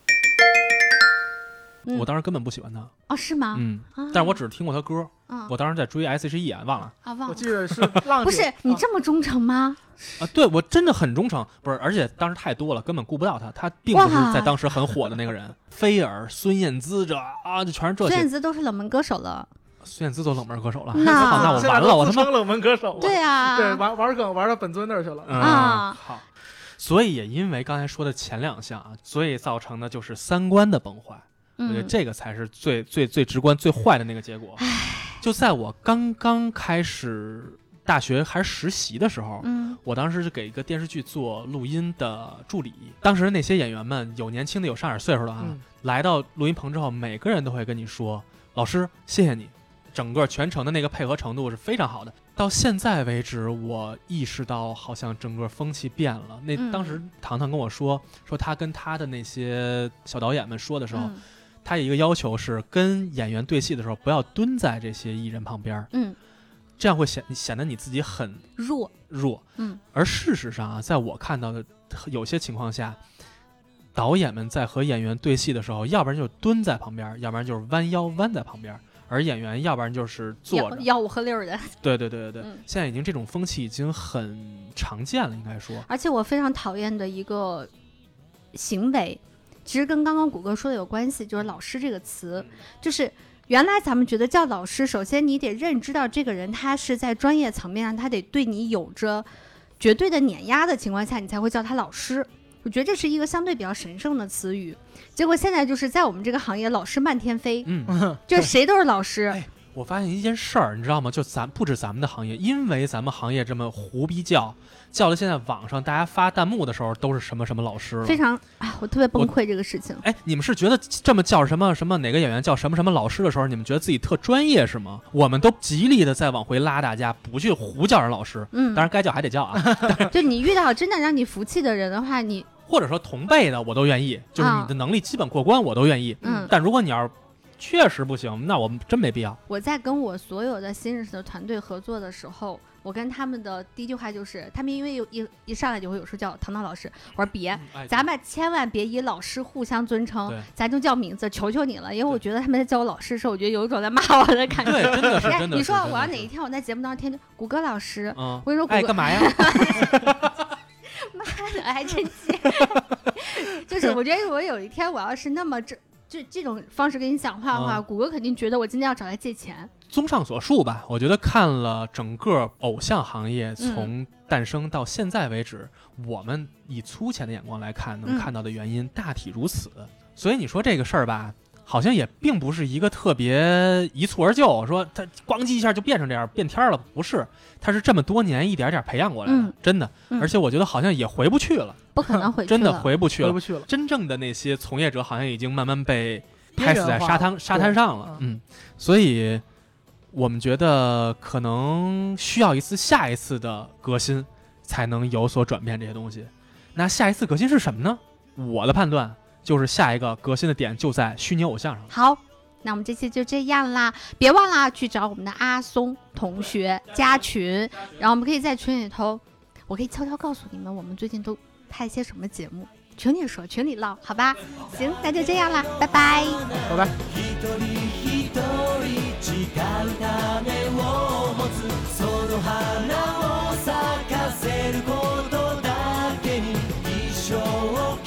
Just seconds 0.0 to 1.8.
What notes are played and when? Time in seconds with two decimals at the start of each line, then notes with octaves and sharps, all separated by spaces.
0.09 A#6 D7
0.24 A#6 D7
0.39 A#4 F5 A6 C7
0.55 C7 D#7
0.70 A#6 D7
0.80 A6 C7
0.91 G6 A#6
1.01 F6 A6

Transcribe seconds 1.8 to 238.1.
嗯我当时根本不喜欢他，哦，是吗？嗯，啊，但是我只是听过他歌，嗯我当时在追 S.H.E 啊，忘了啊忘了，我记得是浪 姐，不是你啊这么忠诚吗？啊，对我真的很忠诚，不是，而且当时太多了，根本顾不到他，他并不是哇在当时很火的那个人， 菲尔、孙燕姿这啊，就全是这些，孙燕姿都是冷门歌手了。孙燕姿都冷门歌手了，那我完了，我他妈自称冷门歌手了。对啊，对，玩玩梗玩到本尊那儿去了。嗯啊好，所以也因为刚才说的前两项啊，所以造成的就是三观的崩坏。我觉得嗯，这个才是最最最直观、最坏的那个结果。就在我刚刚开始大学还是实习的时候，嗯我当时是给一个电视剧做录音的助理。当时那些演员们有年轻的，有上点岁数的啊，嗯来到录音棚之后，每个人都会跟你说：“老师，谢谢你。”整个全程的那个配合程度是非常好的。到现在为止，我意识到好像整个风气变了。那嗯当时糖糖跟我说，说他跟他的那些小导演们说的时候，嗯他有一个要求是，跟演员对戏的时候不要蹲在这些艺人旁边儿，嗯，这样会显显得你自己很弱，弱。嗯而事实上啊，在我看到的有些情况下，导演们在和演员对戏的时候，要不然就是蹲在旁边，要不然就是弯腰弯在旁边儿，而演员要不然就是坐着。吆吆五喝六的。对对对对对，嗯现在已经这种风气已经很常见了，应该说。而且我非常讨厌的一个行为，其实跟刚刚谷歌说的有关系，就是“老师”这个词，就是。原来咱们觉得叫老师，首先你得认知到这个人他是在专业层面上，他得对你有着绝对的碾压的情况下，你才会叫他老师。我觉得这是一个相对比较神圣的词语。结果现在就是在我们这个行业，老师漫天飞，嗯， 就是谁都是老师。哎我发现一件事儿，你知道吗？就咱不止咱们的行业，因为咱们行业这么胡逼叫，叫的现在网上大家发弹幕的时候都是什么什么老师了。非常啊，我特别崩溃这个事情。哎，你们是觉得这么叫什么什么哪个演员叫什么什么老师的时候，你们觉得自己特专业是吗？我们都极力的在往回拉大家，不去胡叫人老师。嗯当，然该叫还得叫啊，就你遇到真的让你服气的人的话，你或者说同辈的我都愿意，就是你的能力基本过关我都愿意。嗯但如果你要是确实不行，那我们真没必要。我在跟我所有的新认识的团队合作的时候，我跟他们的第一句话就是，他们因为有一一上来就会有时候叫唐唐老师，我说别，哎咱们千万别以老师互相尊称，咱就叫名字，求求你了，因为我觉得他们在叫我老师的时候，我觉得有一种在骂我的感觉。对，真的是哎真的是。你说我要哪一天我在节目当中天天谷歌老师，嗯，我跟你说谷歌哎干嘛呀？还真接。就是我觉得我有一天我要是那么这这这种方式跟你讲话的话，嗯谷歌肯定觉得我今天要找他借钱。综上所述吧，我觉得看了整个偶像行业嗯从诞生到现在为止，我们以粗浅的眼光来看，能嗯看到的原因大体如此。所以你说这个事儿吧，好像也并不是一个特别一蹴而就，说他咣叽一下就变成这样变天儿了，不是，他是这么多年一点点培养过来的，嗯真的。嗯而且我觉得好像也回不去了，不可能回去真的回不去了。回不去了。真正的那些从业者好像已经慢慢被拍死在沙滩沙滩上了，嗯，所以我们觉得可能需要一次下一次的革新，才能有所转变这些东西。那下一次革新是什么呢？我的判断就是下一个革新的点就在虚拟偶像上。好，那我们这期就这样啦，别忘了去找我们的阿松同学加群，然后我们可以在群里头，我可以悄悄告诉你们，我们最近都拍些什么节目，群里说，群里唠，好吧？行，那就这样啦，拜拜。拜拜。